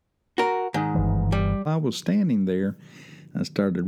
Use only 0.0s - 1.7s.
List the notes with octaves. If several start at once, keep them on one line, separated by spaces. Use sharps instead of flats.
F#4 A#4
G#2 D#3
G1 E3
G3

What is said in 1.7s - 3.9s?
I was standing there, I started